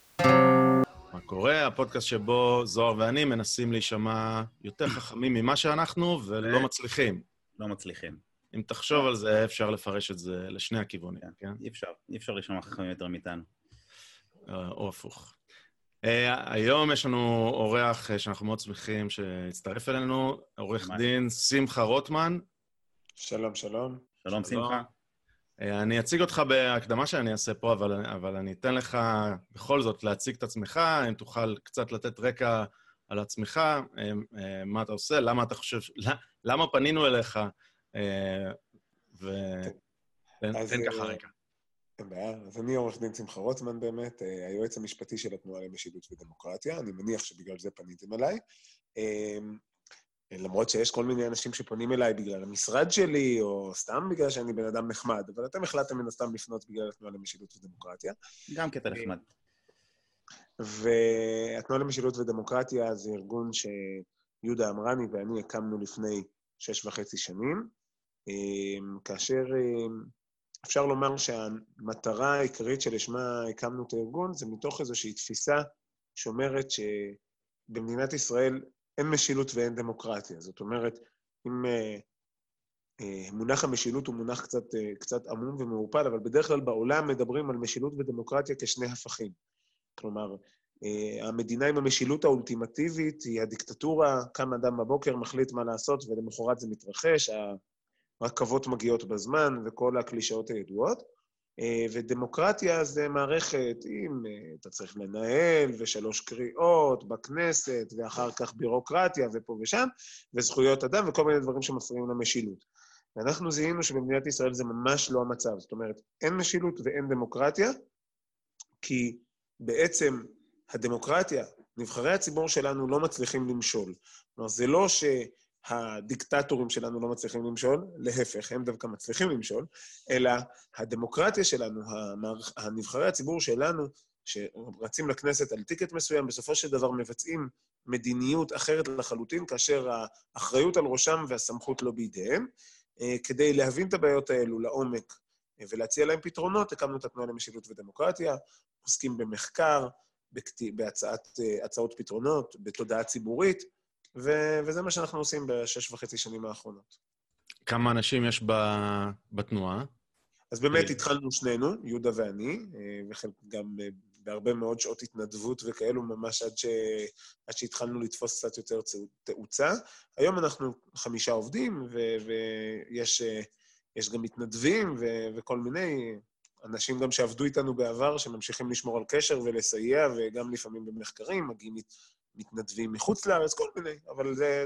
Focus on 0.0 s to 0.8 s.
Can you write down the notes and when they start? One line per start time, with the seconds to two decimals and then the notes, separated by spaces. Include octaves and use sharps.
0.19 F3
0.24 C3
0.29 F#3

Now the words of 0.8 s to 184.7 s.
מה קורה? הפודקאסט שבו זוהר ואני מנסים להישמע יותר חכמים ממה שאנחנו, ולא מצליחים. לא מצליחים. אם תחשוב על זה, אפשר לפרש את זה לשני הכיוונים, כן? כן? אי אפשר, אי אפשר להישמע חכמים יותר מאיתנו. אה, או הפוך. Uh, היום יש לנו אורח uh, שאנחנו מאוד שמחים שהצטרף אלינו, עורך דין שמחה רוטמן. שלום, שלום. שלום, שמחה. Uh, אני אציג אותך בהקדמה שאני אעשה פה, אבל, אבל אני אתן לך בכל זאת להציג את עצמך, אם תוכל קצת לתת רקע על עצמך, uh, uh, מה אתה עושה, למה אתה חושב, למה פנינו אליך, ותן ככה רקע. אין בעיה. אז אני עורך דין שמחה רוטמן באמת, אה, היועץ המשפטי של התנועה למשילות ודמוקרטיה. אני מניח שבגלל זה פניתם אליי. למרות שיש כל מיני אנשים שפונים אליי בגלל המשרד שלי, או סתם בגלל שאני בן אדם נחמד, אבל אתם החלטתם מן הסתם לפנות בגלל התנועה למשילות ודמוקרטיה. גם קטע נחמד. והתנועה למשילות ודמוקרטיה זה ארגון שיהודה אמרני ואני הקמנו לפני שש וחצי שנים, אמ, כאשר אמ, אפשר לומר שהמטרה העיקרית שלשמה הקמנו את הארגון זה מתוך איזושהי תפיסה שאומרת שבמדינת ישראל אין משילות ואין דמוקרטיה. זאת אומרת, אם אה, אה, מונח המשילות הוא מונח קצת, אה, קצת עמום ומעורפל, אבל בדרך כלל בעולם מדברים על משילות ודמוקרטיה כשני הפכים. כלומר, המדינה עם המשילות האולטימטיבית היא הדיקטטורה, קם אדם בבוקר, מחליט מה לעשות, ולמחרת זה מתרחש, רכבות מגיעות בזמן וכל הקלישאות הידועות. אה, ודמוקרטיה זה מערכת עם, אה, אתה צריך לנהל, ושלוש קריאות בכנסת, ואחר כך בירוקרטיה, ופה ושם, וזכויות אדם, וכל מיני דברים שמפריעים למשילות. ואנחנו זיהינו שבמדינת ישראל זה ממש לא המצב. זאת אומרת, אין משילות ואין דמוקרטיה, כי בעצם הדמוקרטיה, נבחרי הציבור שלנו לא מצליחים למשול. כלומר, זה לא ש... הדיקטטורים שלנו לא מצליחים למשול, להפך, הם דווקא מצליחים למשול, אלא הדמוקרטיה שלנו, המערכ... הנבחרי הציבור שלנו, שרצים לכנסת על טיקט מסוים, בסופו של דבר מבצעים מדיניות אחרת לחלוטין, כאשר האחריות על ראשם והסמכות לא בידיהם. אה, כדי להבין את הבעיות האלו לעומק אה, ולהציע להם פתרונות, הקמנו את התנועה למשילות ודמוקרטיה, עוסקים במחקר, בהצעת אה, הצעות פתרונות, בתודעה ציבורית, ו- וזה מה שאנחנו עושים בשש וחצי שנים האחרונות. כמה אנשים יש בתנועה? אז באמת התחלנו שנינו, יהודה ואני, וחלק גם בהרבה מאוד שעות התנדבות וכאלו, ממש עד, ש... עד שהתחלנו לתפוס קצת יותר תאוצה. היום אנחנו חמישה עובדים, ו... ויש יש גם מתנדבים ו... וכל מיני אנשים גם שעבדו איתנו בעבר, שממשיכים לשמור על קשר ולסייע, וגם לפעמים במחקרים, מגיעים. מתנדבים מחוץ לארץ, כל מיני, אבל זה...